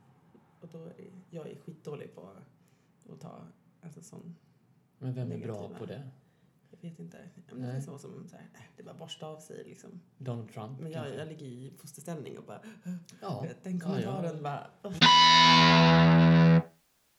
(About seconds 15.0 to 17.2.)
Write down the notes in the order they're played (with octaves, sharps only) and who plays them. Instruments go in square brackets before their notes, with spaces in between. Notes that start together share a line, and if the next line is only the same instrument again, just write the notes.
[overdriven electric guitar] E2 B5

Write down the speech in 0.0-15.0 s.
Och då är jag är skitdålig på att ta alltså sån Men vem är bra på det? Jag vet inte. Ja, men Det så som så här, äh, det bara borsta av sig liksom. Donald Trump Men jag, kanske? jag ligger i fosterställning och bara, Ja. vet, den kommentaren ja, jag bara,